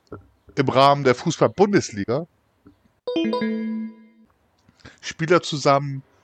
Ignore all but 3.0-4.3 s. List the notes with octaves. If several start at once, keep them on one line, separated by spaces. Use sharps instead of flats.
B4
E4
A3
B4
A3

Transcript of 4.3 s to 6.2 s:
Spieler zusammen,